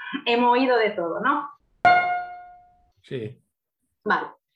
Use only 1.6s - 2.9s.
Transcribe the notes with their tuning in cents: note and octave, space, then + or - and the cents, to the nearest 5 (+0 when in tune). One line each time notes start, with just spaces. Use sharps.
F5 +40